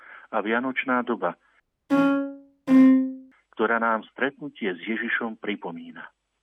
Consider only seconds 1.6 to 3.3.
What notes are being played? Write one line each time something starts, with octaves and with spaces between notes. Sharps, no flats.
C#4
C4